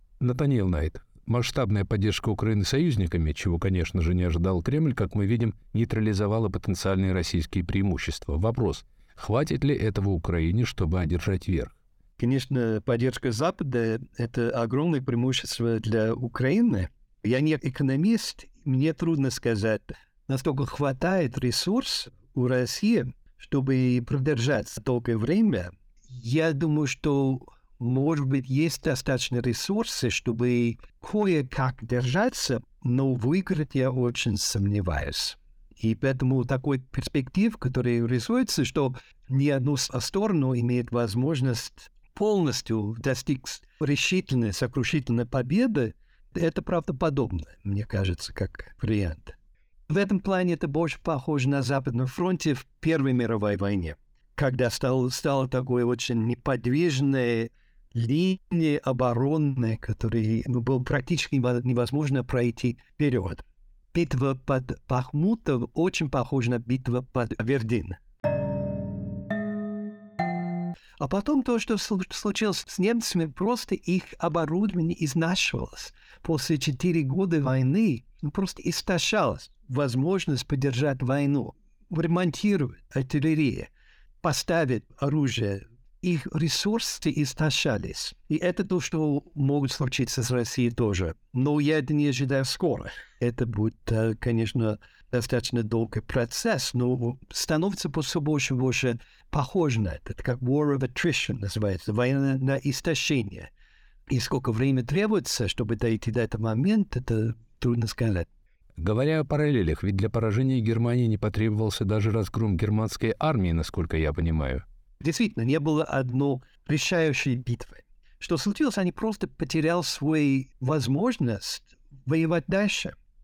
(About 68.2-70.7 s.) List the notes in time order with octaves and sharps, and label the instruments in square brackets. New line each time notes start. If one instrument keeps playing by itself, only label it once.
[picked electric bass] A#1 G2 C#3 [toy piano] D5 D#5 A#5
[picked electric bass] G#3 [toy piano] E5
[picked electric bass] F3 [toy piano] E5 F#5 G5